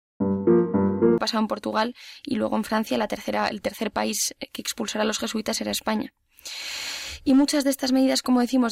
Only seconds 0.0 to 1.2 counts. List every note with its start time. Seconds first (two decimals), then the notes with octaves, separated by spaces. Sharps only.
0.20 G2
0.47 F3 A#3
0.74 G2
1.01 F3 A#3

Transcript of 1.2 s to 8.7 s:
pasado en Portugal y luego en Francia, la tercera, el tercer país que expulsara a los jesuitas era España. Y muchas de estas medidas, como decimos,